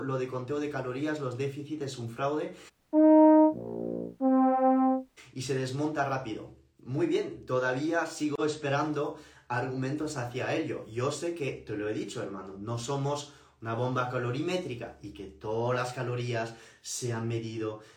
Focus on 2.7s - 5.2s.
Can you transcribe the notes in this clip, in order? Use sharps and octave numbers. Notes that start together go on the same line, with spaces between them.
D#4
A#1
C4